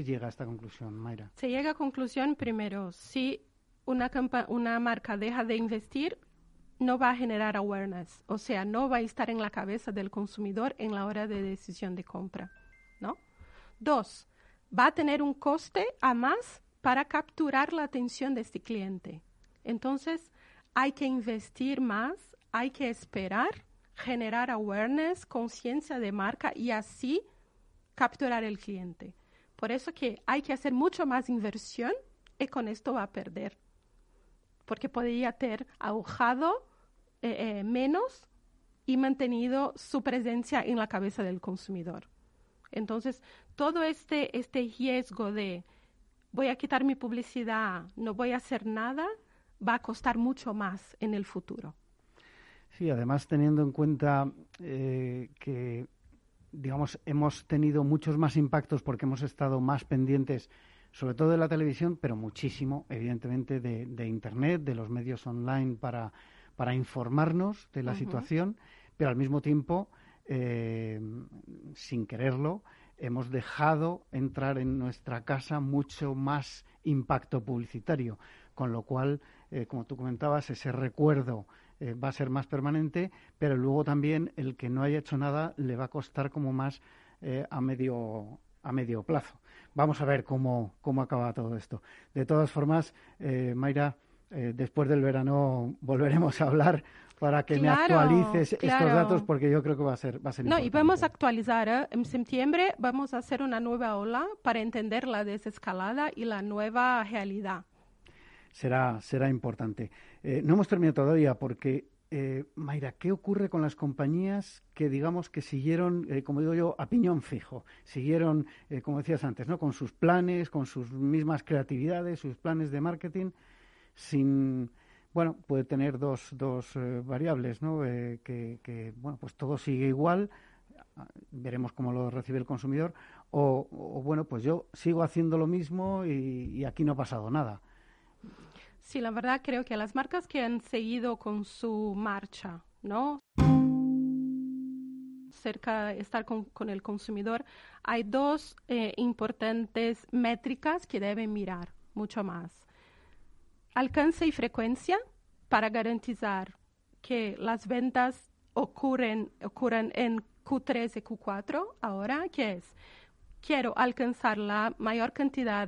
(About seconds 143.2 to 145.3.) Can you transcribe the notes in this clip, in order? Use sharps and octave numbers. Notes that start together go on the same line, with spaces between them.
D#3 C4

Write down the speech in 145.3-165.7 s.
Cerca estar con, el consumidor, hay dos eh, importantes métricas que deben mirar mucho más. Alcance y frecuencia para garantizar que las ventas ocurren, ocurren en Q3 y Q4 ahora, que es, quiero alcanzar la mayor cantidad